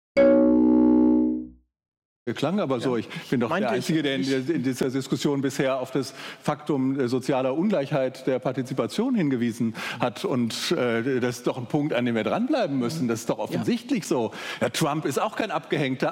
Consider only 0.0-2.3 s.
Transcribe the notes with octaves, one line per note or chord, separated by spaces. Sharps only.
B1 C#5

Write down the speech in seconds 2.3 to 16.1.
klang aber ja. so. Ich bin doch meinte der Einzige, der in, in, dieser Diskussion bisher auf das Faktum sozialer Ungleichheit der Partizipation hingewiesen hat. Und äh, das ist doch ein Punkt, an dem wir dranbleiben müssen. Das ist doch offensichtlich ja. so. Herr Trump ist auch kein Abgehängter,